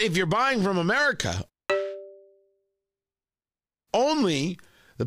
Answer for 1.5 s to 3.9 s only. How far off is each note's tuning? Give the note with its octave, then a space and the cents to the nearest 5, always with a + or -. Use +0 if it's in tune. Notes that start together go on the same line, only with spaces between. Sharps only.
G4 +0 D5 +0